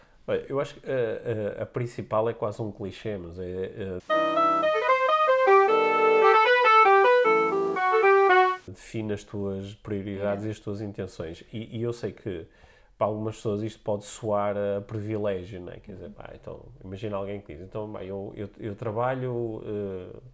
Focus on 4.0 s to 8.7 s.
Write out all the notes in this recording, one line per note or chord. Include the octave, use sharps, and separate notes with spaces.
G2 E3 G3 D#4 D#5
E5
D#5
A4
B4
C5
D#5
C5
G4
D#3 G3 B3 A4
G4
A4
B4
A4
G4
B4
F#2 E3 A3 E4 A4
G4
F#4
A4
G4
F#4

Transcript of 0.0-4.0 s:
Olha, eu acho que a, a- a principal é quase um clichê, mas é, é